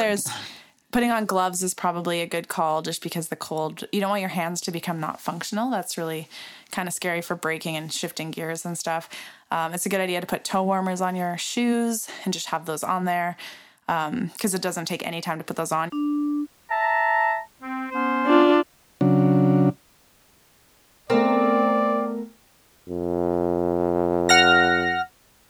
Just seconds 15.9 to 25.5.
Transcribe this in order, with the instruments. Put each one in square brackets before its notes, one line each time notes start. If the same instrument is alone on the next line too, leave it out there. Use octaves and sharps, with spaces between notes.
[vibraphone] D4
[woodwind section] E5 A5 A#5
C4
B3 C#4 C5
[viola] D4 F4
[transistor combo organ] C#3 F#3 D4
[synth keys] A3 B3 A#4 [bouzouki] C4 [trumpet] D5
[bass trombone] F2
[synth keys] F#5 F6 A#6